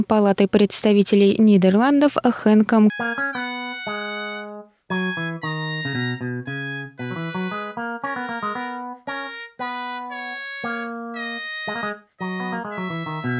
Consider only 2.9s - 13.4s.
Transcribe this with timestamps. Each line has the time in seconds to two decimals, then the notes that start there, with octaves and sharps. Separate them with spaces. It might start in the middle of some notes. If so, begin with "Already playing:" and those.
Already playing: G#5
2.99 A#3
3.18 C#4
3.35 B3 F#5
3.87 G#3
4.90 F#3 G#5
5.17 E3
5.43 D#3 A#5
5.85 C#3
5.95 B2
6.21 B2
6.47 C#3 G#5
6.99 B2 B4
7.11 F#3
7.16 E3
7.35 F#3
7.51 G#3
7.77 A#3
8.04 C#4 A#4
8.16 B3
8.29 A#3
8.43 G#3
8.55 B3
9.07 C#4 A#4
9.59 B3 B4
10.11 C#5
10.64 A#3
11.16 D#5
11.67 G#3
11.75 A#3
11.83 G#3
12.20 F#3 D#5
12.40 B3
12.52 A#3
12.65 G#3
12.72 E5
12.78 F#3
12.90 E3
13.06 D#3
13.24 B2